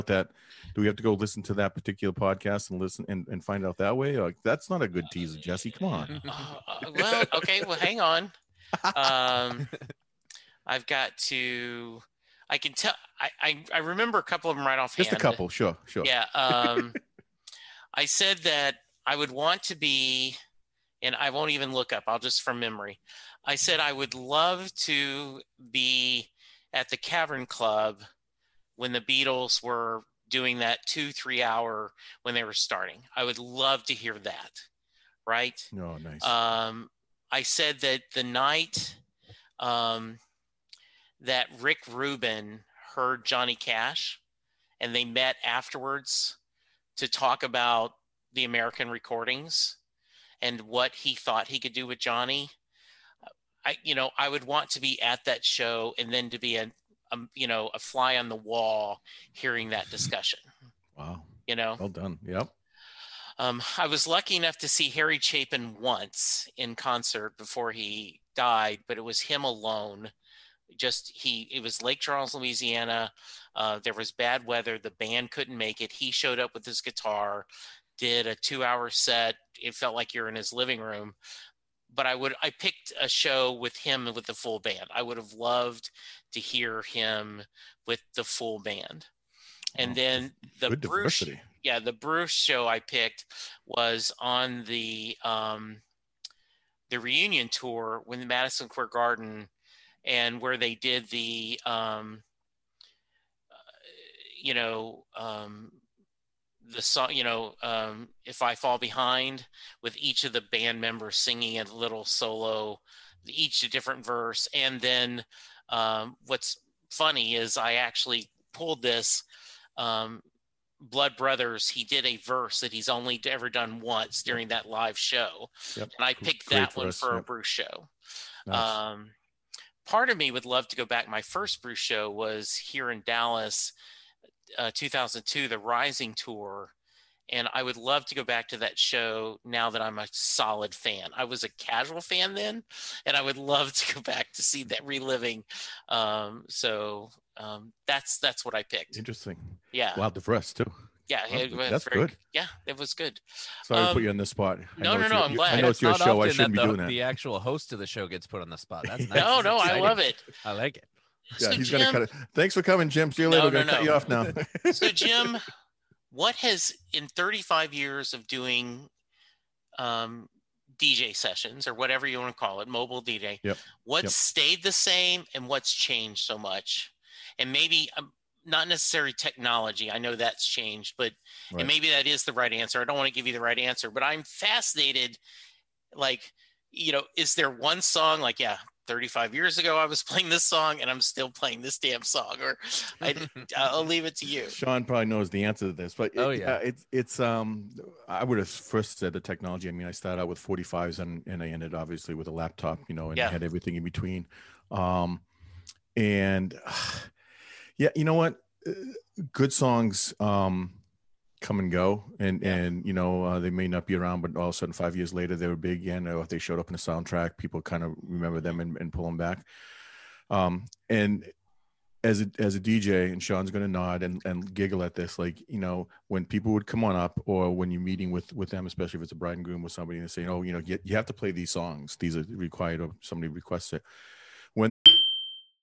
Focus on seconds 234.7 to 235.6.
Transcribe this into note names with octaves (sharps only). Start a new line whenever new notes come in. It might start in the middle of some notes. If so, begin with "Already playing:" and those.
G7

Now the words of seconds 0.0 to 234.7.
out that do we have to go listen to that particular podcast and listen and, and find out that way like that's not a good teaser Jesse come on uh, well, okay. Well, hang on. Um, I've got to. I can tell. I, I I remember a couple of them right off. just a couple sure sure Yeah. Um, I said that I would want to be, and I won't even look up. I'll just from memory. I said I would love to be at the Cavern Club when the Beatles were doing that two three hour when they were starting. I would love to hear that. Right. no nice Um, I said that the night um, that Rick Rubin heard Johnny Cash and they met afterwards to talk about the American recordings and what he thought he could do with Johnny. I, you know, I would want to be at that show and then to be a, a you know, a fly on the wall hearing that discussion, wow you know? well done yep Um, I was lucky enough to see Harry Chapin once in concert before he died, but it was him alone. Just he, it was Lake Charles, Louisiana. Uh, there was bad weather. The band couldn't make it. He showed up with his guitar, did a two-hour set. It felt like you're in his living room. But I would, I picked a show with him with the full band. I would have loved to hear him with the full band. And then the good Bruce, diversity yeah, the Bruce show I picked was on the um, the reunion tour with Madison Square Garden, and where they did the um, uh, you know um, the song, you know, um, if I fall behind, with each of the band members singing a little solo, each a different verse, and then um, what's funny is I actually pulled this. Um, Blood Brothers, he did a verse that he's only ever done once during that live show. Yep. And I picked Great that for one us, for a yep. Bruce show. Nice. Um, part of me would love to go back. My first Bruce show was here in Dallas uh, 2002, the Rising Tour, and I would love to go back to that show now that I'm a solid fan. I was a casual fan then, and I would love to go back to see that reliving. Um, so um, that's that's what I picked. Interesting. Yeah. Wow, diverse too. Yeah, Well, it was that's very- good. Yeah, it was good. Sorry to Um, put you on the spot. I no, no, no, I'm glad. I know And it's your not show. I often shouldn't be that the, doing that. The actual host of the show gets put on the spot. That's nice. No, no, I love it. I like it. Yeah, so he's gonna cut it. Thanks for coming, Jim. See you No, later. We're no, gonna cut no. you off now. so Jim, what has in 35 years of doing um, DJ sessions or whatever you want to call it, mobile DJ, Yep. what's Yep. stayed the same and what's changed so much? And maybe um, not necessarily technology. I know that's changed, but Right. and maybe that is the right answer. I don't want to give you the right answer, but I'm fascinated. Like, you know, is there one song like, yeah, 35 years ago I was playing this song and I'm still playing this damn song, or I, I'll leave it to you. Shaun probably knows the answer to this, but Oh, it- yeah. uh, it's it's um I would have first said the technology. I mean, I started out with 45s and and I ended obviously with a laptop, you know, and Yeah. I had everything in between. Um, and yeah, you know what? Uh, Good songs um come and go, and Yeah. and you know uh, they may not be around, but all of a sudden five years later they were big again, or if they showed up in a soundtrack, people kind of remember them and, and pull them back. Um, and as a as a DJ, and Shaun's going to nod and, and giggle at this, like you know, when people would come on up, or when you're meeting with with them, especially if it's a bride and groom with somebody, and they say, oh, you know, you, you have to play these songs. These are required, or somebody requests it. When